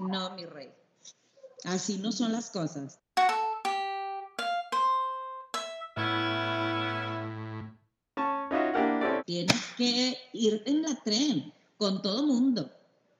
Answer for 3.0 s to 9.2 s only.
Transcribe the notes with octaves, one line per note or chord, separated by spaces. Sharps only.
F#4
A4
G4
F5
C5
E5
A2 B3 C#4 E4
C#4 A5 C#6
C#4 D#4 F4 F#4 E5
A#3 D4 E4 G4 A#4 F#5
C4 C#4 E4 G4 A4 D5